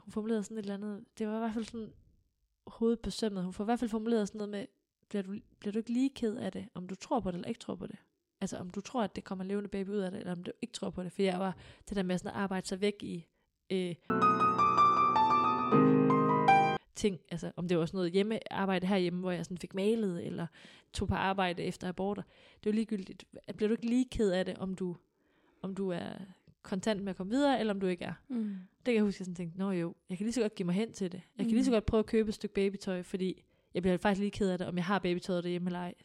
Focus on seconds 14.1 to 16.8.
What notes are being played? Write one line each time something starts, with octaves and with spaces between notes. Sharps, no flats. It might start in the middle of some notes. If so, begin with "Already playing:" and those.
Already playing: B2 F#3 A3 C4 E6 F#6
D#6
D#6
D6
D6
D6
A5
D6
D#6
D#6
C3 D#3 G#3 C4 D#6
C6
B5
G5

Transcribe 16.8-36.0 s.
ting, altså om det var sådan noget hjemmearbejde herhjemme, hvor jeg sådan fik malet, eller tog på arbejde efter aborter. Det var ligegyldigt. Bliver du ikke lige ked af det, om du, om du er kontant med at komme videre, eller om du ikke er? Mm. Det kan jeg huske, at jeg sådan tænkte, nå jo, jeg kan lige så godt give mig hen til det. Jeg kan Mm. lige så godt prøve at købe et stykke babytøj, fordi jeg bliver faktisk lige ked af det, om jeg har babytøjet derhjemme eller ej.